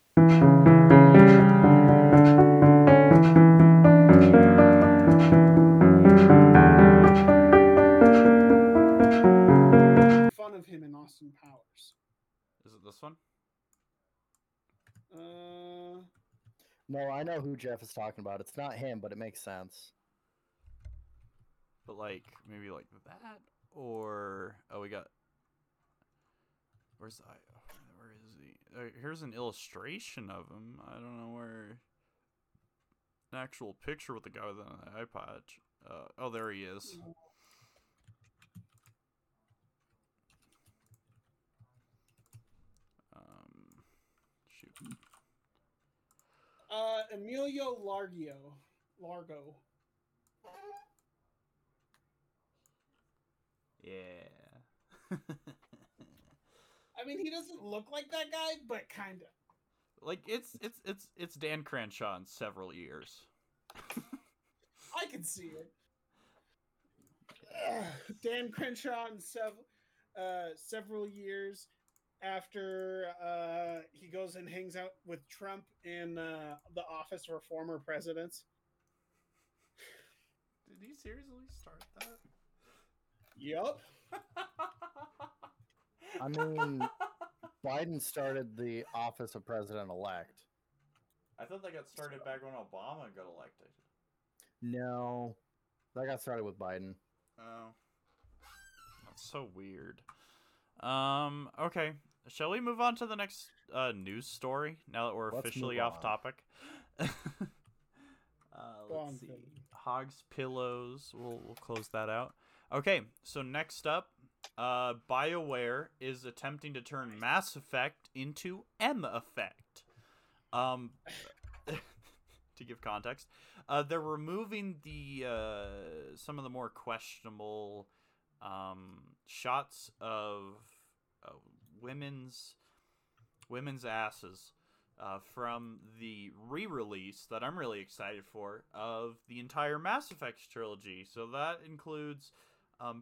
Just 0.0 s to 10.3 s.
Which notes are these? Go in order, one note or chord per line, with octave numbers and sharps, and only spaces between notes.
E3
C#3
E3
C#3
G3
G3
D3
D3
D3
F#4
D3
C#4
E3
E3
E3
D4
F#2
A#3
D4
D4
E3
E3
E3
F#2
G3
D3
E2
G3
G4
D4
G4
D4
A#3
A#3
A#3
E4
A#3
F#3
C#3
A#3
A#3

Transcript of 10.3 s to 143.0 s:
fun of him in Austin Powers. Is it this one? Uh, No, I know who Jeff is talking about. It's not him, but it makes sense. But like maybe like that or oh we got where's I where is he? Uh, here's an illustration of him. I don't know where an actual picture with the guy with an patch. Uh, oh, there he is. Um, shoot. Uh, Emilio Largio. Largo. Yeah. I mean, he doesn't look like that guy, but kind of. like it's it's it's it's Dan Crenshaw in several years. I can see it. Ugh, Dan Crenshaw in sev- uh, several years after uh, he goes and hangs out with Trump in uh, the office for former presidents. Did he seriously start that? Yup. I mean, Biden started the office of president elect. I thought that got started back when Obama got elected. No, that got started with Biden. Oh. That's so weird. Um, okay. Shall we move on to the next uh, news story now that we're Let's officially off topic? uh, let's see. Philip. Hogs pillows. We'll we'll close that out. Okay, so next up, uh, BioWare is attempting to turn Mass Effect into M Effect. Um, to give context, uh, they're removing the uh, some of the more questionable um, shots of uh, women's women's asses uh, from the re-release that I'm really excited for of the entire Mass Effect trilogy. So that includes um,